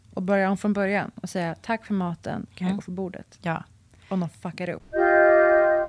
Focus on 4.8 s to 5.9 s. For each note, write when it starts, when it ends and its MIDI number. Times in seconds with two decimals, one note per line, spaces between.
4.94 5.82 65
4.94 5.82 67
4.94 5.82 75
4.94 5.82 91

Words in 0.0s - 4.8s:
Och börja om från början. Och säga tack för maten, kan jag Mm. gå för bordet? Ja. Om de fuckar upp.